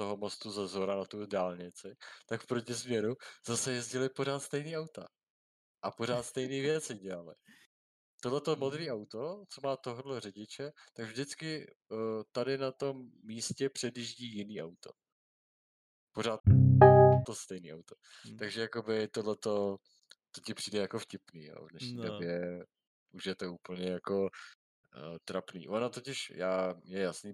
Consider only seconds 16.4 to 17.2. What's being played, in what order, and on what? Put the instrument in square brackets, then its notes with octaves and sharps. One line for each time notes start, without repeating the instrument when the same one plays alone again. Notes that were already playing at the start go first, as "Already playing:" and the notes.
[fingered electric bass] G2 C3
[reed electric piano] G4 D#5 G#5